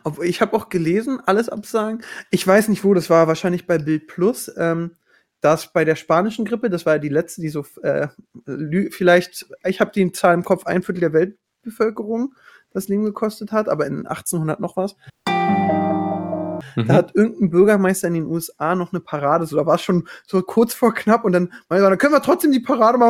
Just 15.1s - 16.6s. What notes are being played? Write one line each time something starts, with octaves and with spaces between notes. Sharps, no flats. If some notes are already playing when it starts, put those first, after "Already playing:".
F3 G4
G2
D#4
D#4
D#4
D#4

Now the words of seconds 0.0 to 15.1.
Ich habe auch gelesen, alles absagen. Ich weiß nicht wo, das war wahrscheinlich bei Bild Plus. Ähm, dass bei der spanischen Grippe, das war ja die letzte, die so äh, vielleicht, ich habe die Zahl im Kopf, ein Viertel der Weltbevölkerung das Leben gekostet hat, aber in 1800 noch was.